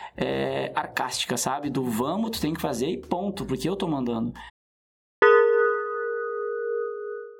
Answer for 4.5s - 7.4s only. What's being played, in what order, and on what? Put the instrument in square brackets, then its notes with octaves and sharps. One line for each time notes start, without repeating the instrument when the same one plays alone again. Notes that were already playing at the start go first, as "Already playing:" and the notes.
[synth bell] G#4 A#4 D#6 F#6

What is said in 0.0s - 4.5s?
é, arcástica, sabe? Do vamos, tu tem que fazer e ponto, porque eu tô mandando.